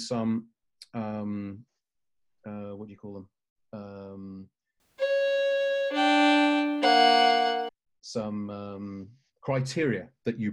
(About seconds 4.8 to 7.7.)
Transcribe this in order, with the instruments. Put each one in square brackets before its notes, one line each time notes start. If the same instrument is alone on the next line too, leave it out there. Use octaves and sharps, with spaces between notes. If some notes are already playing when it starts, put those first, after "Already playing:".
[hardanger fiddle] C#5
D4 G5
A#3 F#5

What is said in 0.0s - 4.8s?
some, um, uh, what do you call them? Um,